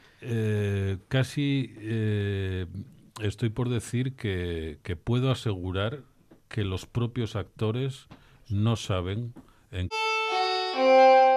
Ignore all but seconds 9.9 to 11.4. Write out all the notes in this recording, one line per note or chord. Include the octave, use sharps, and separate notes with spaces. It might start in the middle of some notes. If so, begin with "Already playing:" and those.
Already playing: A4
F#4
C4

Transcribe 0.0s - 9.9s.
Eh, casi eh, estoy por decir que, puedo asegurar que los propios actores no saben en